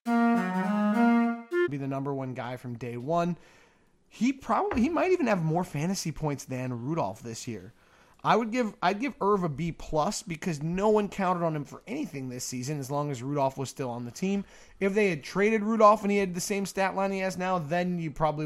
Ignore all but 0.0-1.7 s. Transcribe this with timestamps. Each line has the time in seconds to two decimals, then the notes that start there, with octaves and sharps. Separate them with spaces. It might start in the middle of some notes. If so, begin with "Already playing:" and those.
0.06 A#3
0.36 F#3
0.54 F#3
0.64 G#3
0.94 A#3
1.51 F4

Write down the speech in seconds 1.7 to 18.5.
be the number one guy from day one. He probably he might even have more fantasy points than Rudolph this year. I would give I'd give Irv a B plus because no one counted on him for anything this season as long as Rudolph was still on the team. If they had traded Rudolph and he had the same stat line he has now, then you probably